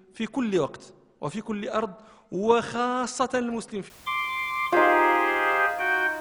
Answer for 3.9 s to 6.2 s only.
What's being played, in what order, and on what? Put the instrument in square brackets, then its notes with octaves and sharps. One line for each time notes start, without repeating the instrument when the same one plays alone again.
[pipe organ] C6 D6
[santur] D#4 F4 [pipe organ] G4 G#4 C5
[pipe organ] F#4 G5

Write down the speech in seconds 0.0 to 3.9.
في كل وقت وفي كل أرض وخاصة المسلم في